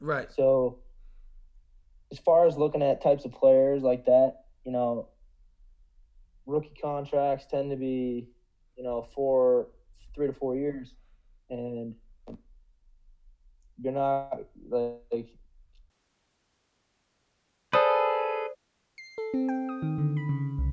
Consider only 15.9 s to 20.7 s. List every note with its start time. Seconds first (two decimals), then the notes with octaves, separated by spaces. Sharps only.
17.73 G#4 A4 B4 C5 D5 D#6
18.98 C7
19.18 A4
19.34 C4
19.49 G5
19.69 D#6
19.82 D#3
19.98 D3
20.17 B5
20.29 C#3
20.58 C2